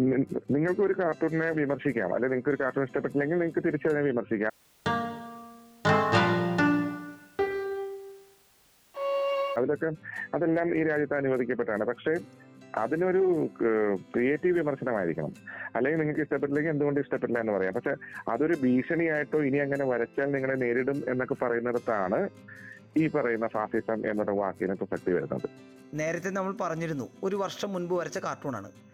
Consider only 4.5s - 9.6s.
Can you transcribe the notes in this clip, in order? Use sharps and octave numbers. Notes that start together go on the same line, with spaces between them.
A#3
G#3 A3 C4
A#2 F3 G3 A#4 B4 F5
D4
G4
C#5